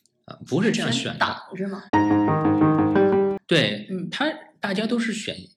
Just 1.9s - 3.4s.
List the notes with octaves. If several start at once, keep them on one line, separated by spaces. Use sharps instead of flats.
G#2 A#5
G#2
D#3
G#2
D#3
G#2
G3
G3